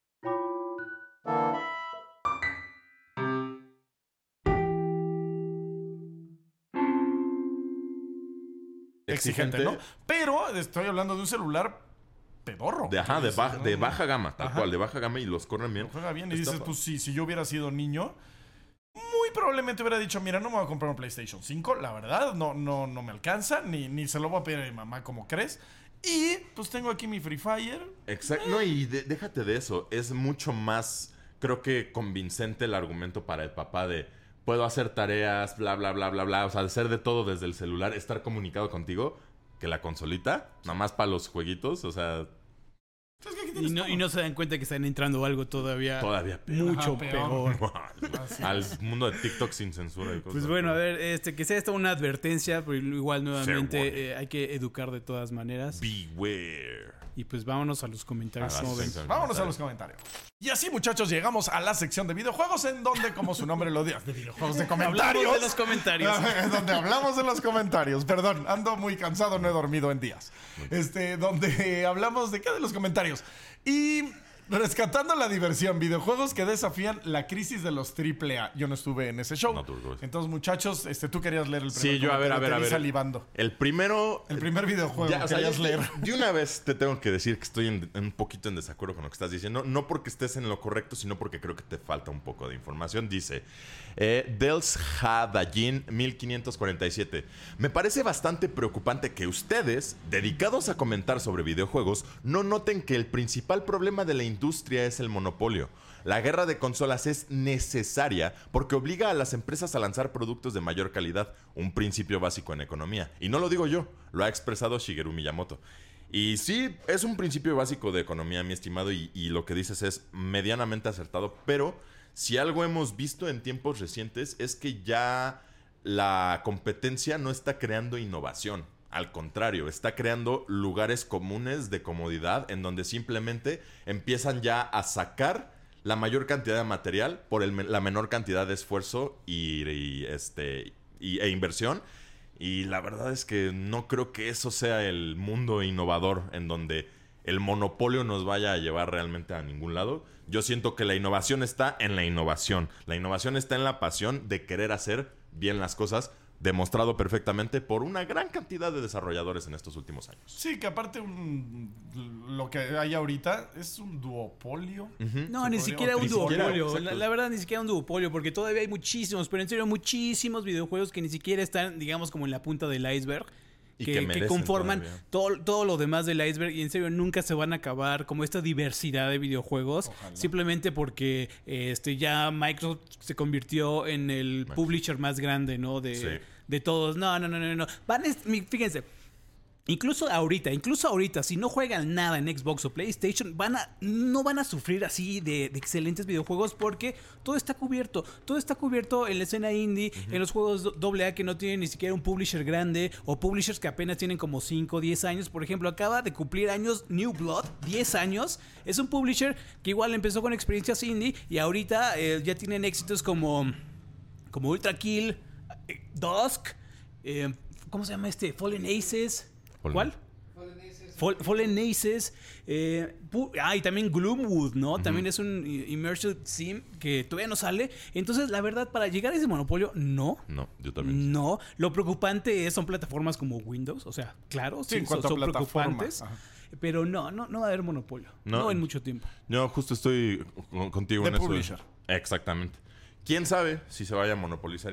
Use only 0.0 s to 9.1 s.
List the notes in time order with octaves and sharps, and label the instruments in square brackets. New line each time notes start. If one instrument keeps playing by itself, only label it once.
[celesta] E4 F4 C#5 G5 B5 D6
F#6
[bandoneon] D3 E3 A#3 A4
E5 B5
[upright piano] D6
B6
C3
[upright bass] E3 [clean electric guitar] G4 G5
[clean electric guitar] C4 C#4 F4 C5 A5